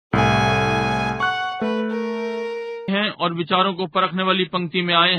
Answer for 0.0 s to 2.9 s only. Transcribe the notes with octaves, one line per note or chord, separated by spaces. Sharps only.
C2 A2 A3 G#5
F#5 C#6 F#6
A3 B4
A#4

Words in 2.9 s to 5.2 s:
हैं और विचारों को परखने वाली पंक्ति में आए